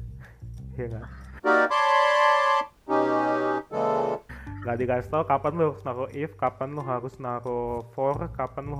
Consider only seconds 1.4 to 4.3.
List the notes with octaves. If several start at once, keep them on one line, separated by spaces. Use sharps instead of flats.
A#3 D#4 F#4 G4 A#4 D5
C#5 D5 A5 B5 C6 D6
B2 C#4 D#4 G4
A#2 C#3 E3 G#3 A4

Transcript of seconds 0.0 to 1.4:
Ya nggak